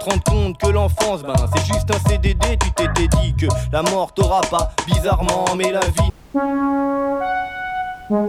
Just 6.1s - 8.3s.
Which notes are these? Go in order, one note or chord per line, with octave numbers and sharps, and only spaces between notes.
C#4
F#5
G#3